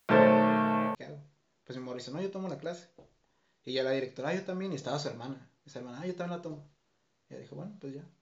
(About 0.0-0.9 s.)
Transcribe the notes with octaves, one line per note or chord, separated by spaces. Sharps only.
B1 D#3 A3 C5 A6